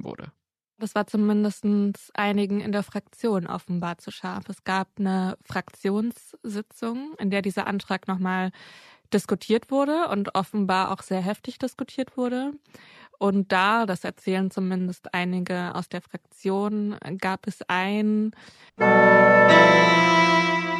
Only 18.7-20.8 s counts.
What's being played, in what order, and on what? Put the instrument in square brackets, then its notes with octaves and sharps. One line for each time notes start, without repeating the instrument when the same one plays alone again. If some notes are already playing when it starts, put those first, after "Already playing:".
[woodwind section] B2 G3 A4 [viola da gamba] F#3
[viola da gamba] F3 E4